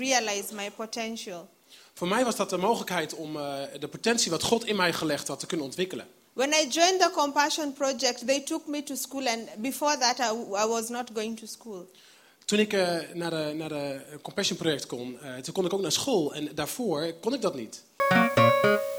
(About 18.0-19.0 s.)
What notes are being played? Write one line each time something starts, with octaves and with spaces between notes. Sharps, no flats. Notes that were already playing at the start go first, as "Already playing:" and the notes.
Already playing: C#5
F#3 A#3
A#2 C#5
G#3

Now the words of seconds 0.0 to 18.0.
realize my potential. Voor mij was dat de mogelijkheid om eh, de potentie wat God in mij gelegd had te kunnen ontwikkelen. When I joined the Compassion project, they took me to school, and before that, I, I was not going to school. Toen ik eh, naar de, naar de Compassion project kon, eh, toen kon ik ook naar school. En daarvoor kon ik dat niet.